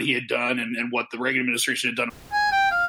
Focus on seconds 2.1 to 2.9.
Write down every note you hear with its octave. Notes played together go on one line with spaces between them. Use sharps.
G#5
G5
F5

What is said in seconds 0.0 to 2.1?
he had done and, and what the Reagan administration had done